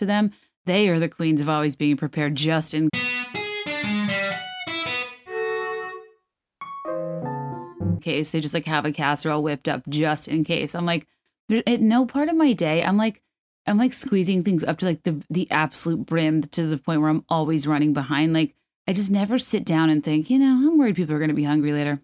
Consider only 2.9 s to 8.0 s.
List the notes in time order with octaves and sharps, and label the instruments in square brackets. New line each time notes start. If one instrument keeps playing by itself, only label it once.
[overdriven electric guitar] B3
G#4
D4
G#3
G3
F#5
E4
B3
[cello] F#4 [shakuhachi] A4
[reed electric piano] C#6
[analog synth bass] E3 [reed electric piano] C5 D#5
[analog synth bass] C#3 [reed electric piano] B3 A5
[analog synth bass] F4
[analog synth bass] G2 [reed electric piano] E3 F3 G3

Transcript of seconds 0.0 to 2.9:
to them. They are the queens of always being prepared just in